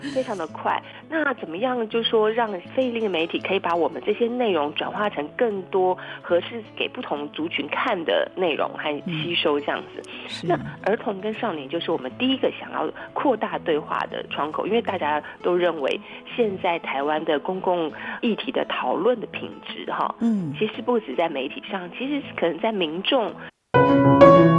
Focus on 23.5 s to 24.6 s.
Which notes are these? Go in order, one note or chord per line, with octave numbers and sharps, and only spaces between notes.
C#3 B4
C#4
C#3
E3 C#5
E3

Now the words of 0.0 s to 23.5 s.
非常的快，那怎么样？就是说，让非营利的媒体可以把我们这些内容转化成更多合适给不同族群看的内容和吸收这样子。嗯、那儿童跟少年就是我们第一个想要扩大对话的窗口，因为大家都认为现在台湾的公共议题的讨论的品质，哈，嗯，其实不止在媒体上，其实可能在民众